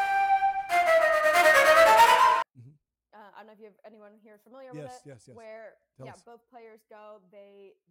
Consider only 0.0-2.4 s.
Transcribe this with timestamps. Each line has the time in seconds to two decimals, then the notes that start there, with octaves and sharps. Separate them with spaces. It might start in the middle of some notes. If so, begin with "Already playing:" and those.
Already playing: G5
0.71 F5
0.86 E5
1.01 D#5
1.12 D#5
1.23 D#5
1.34 F5
1.44 D#5
1.54 C#5
1.65 D#5
1.75 E5
1.86 A5
1.97 A#5
2.07 B5
2.19 C6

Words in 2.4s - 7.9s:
Mhm. Uh, I don't know if you have anyone here familiar Yes, with it. yes, yes. Where Tell yeah, us. both players go, they